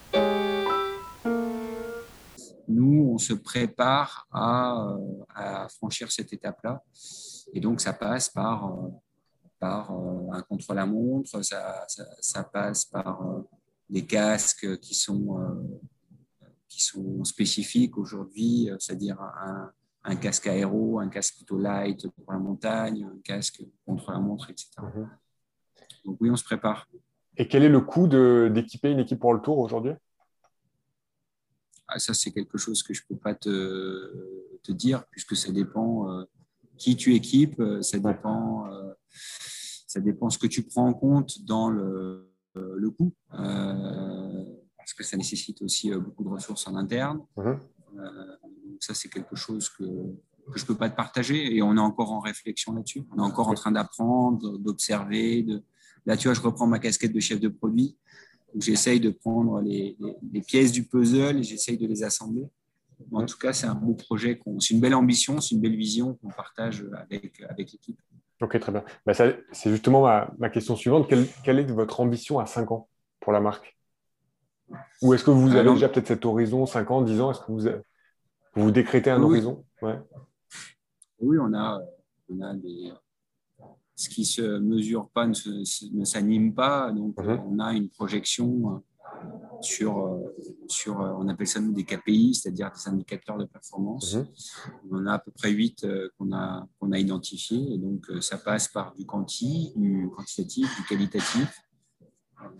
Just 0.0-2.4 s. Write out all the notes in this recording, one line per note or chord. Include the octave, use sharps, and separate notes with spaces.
G#3 G4 C#5
B5 E6
A3 A#3